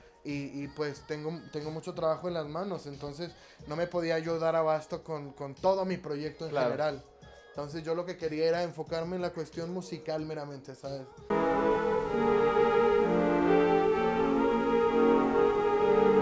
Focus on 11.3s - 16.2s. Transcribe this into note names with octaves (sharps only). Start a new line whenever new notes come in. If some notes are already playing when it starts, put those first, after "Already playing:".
Already playing: E3 G#3 C#4 G#4 A#4
A4 B4
D3 G3 A#3 G#4 A#4
F3 A3 D4
G4 A4
F3 A#3 C#4 G4 A4
G#4 A#4
D#3 F#3 A#3 C#4
G#4 A#4
D3 G3 A#3